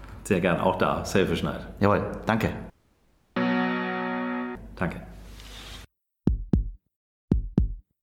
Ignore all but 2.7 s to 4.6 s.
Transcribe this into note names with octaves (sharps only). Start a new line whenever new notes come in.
B2 F#3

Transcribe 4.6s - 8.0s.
Danke.